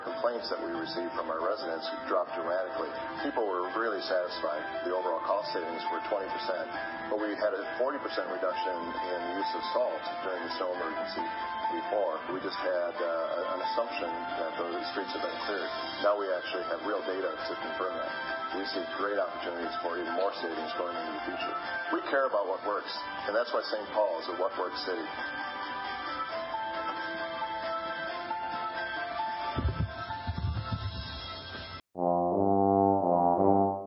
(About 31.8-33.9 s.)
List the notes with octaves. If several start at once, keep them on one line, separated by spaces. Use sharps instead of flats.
F2
G2
F2
G2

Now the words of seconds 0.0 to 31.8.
complaints that we received from our residents dropped dramatically. People were really satisfied. The overall cost savings were 20%, but we had a 40% reduction in the use of salt during the snow emergency before. We just had uh, an assumption that the streets have been cleared. Now we actually have real data to confirm that. We see great opportunities for even more savings going into the future. We care about what works, and that's why St. Paul is a what works city.